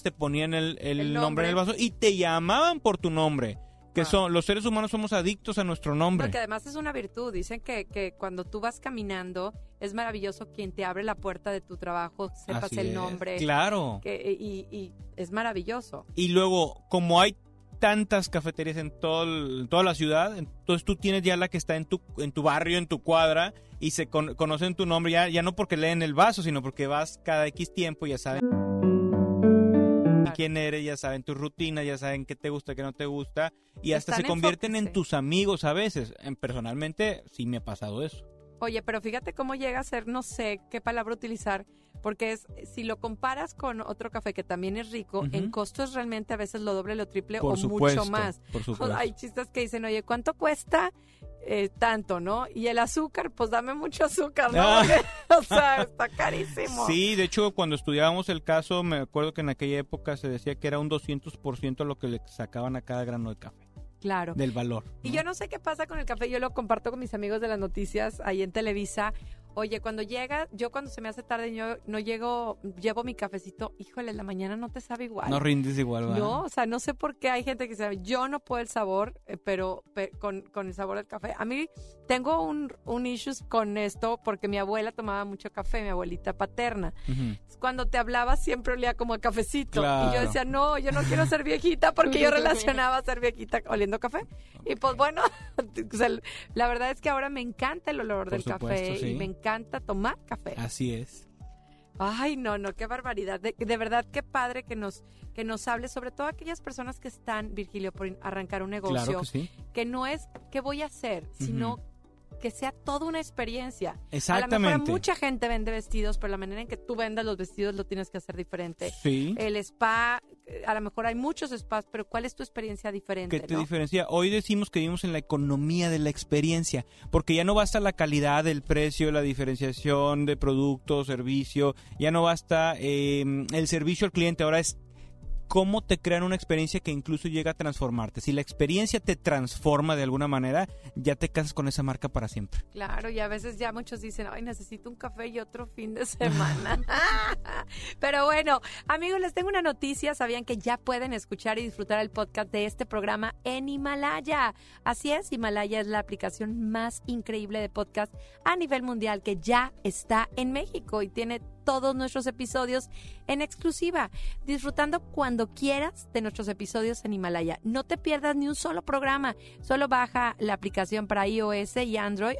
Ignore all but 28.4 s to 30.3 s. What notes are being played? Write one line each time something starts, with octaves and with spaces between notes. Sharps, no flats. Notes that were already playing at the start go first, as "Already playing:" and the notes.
Already playing: B3
G2
F#3
G2
A3
D4
E3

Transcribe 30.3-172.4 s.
Claro. quién eres, ya saben tu rutina, ya saben qué te gusta, qué no te gusta, y hasta Están se convierten en tus amigos a veces. En- personalmente, sí me ha pasado eso. Oye, pero fíjate cómo llega a ser, no sé qué palabra utilizar, porque es, si lo comparas con otro café que también es rico, en costos realmente a veces lo doble, lo triple Por o supuesto. mucho más. Por supuesto. Hay chistes que dicen, oye, ¿cuánto cuesta eh, tanto, ¿no? Y el azúcar, pues dame mucho azúcar, ¿no? Ah. o sea, está carísimo. Sí, de hecho, cuando estudiábamos el caso, me acuerdo que en aquella época se decía que era un 200% lo que le sacaban a cada grano de café. Claro. Del valor. Y yo no sé qué pasa con el café, yo lo comparto con mis amigos de las noticias ahí en Televisa. Oye, cuando llega, yo cuando se me hace tarde, yo no llego, llevo mi cafecito, híjole, en la mañana no te sabe igual. No rindes igual, ¿verdad? No, o sea, no sé por qué hay gente que sabe, yo no puedo el sabor, eh, pero, con, con, el sabor del café. A mí tengo un, un issues con esto porque mi abuela tomaba mucho café, mi abuelita paterna. Cuando te hablaba siempre olía como a cafecito. Y yo decía, no, yo no quiero ser viejita porque yo relacionaba ser viejita oliendo café. Y pues bueno, la verdad es que ahora me encanta el olor del café y me encanta tomar café. Así es. Ay, no, no, qué barbaridad. De, verdad, qué padre que nos, que nos hable, sobre todo aquellas personas que están, Virgilio, por arrancar un negocio. que, no es qué voy a hacer, sino que sea toda una experiencia. Exactamente. A lo mejor mucha gente vende vestidos, pero la manera en que tú vendas los vestidos lo tienes que hacer diferente. Sí. El spa, eh, a lo mejor hay muchos spas, pero ¿cuál es tu experiencia diferente? ¿Qué te diferencia? Hoy decimos que vivimos en la economía de la experiencia, porque ya no basta la calidad, el precio, la diferenciación de producto, servicio, ya no basta eh, el servicio al cliente, ahora es cómo te crean una experiencia que incluso llega a transformarte. Si la experiencia te transforma de alguna manera, ya te casas con esa marca para siempre. Claro, y a veces ya muchos dicen, ay, necesito un café y otro fin de semana. Pero bueno, amigos, les tengo una noticia. Sabían que ya pueden escuchar y disfrutar el podcast de este programa en Himalaya. Así es, Himalaya es la aplicación más increíble de podcast a nivel mundial que ya está en México y tiene todos nuestros episodios en exclusiva, disfrutando cuando quieras de nuestros episodios en Himalaya. No te pierdas ni un solo programa, solo baja la aplicación para iOS y Android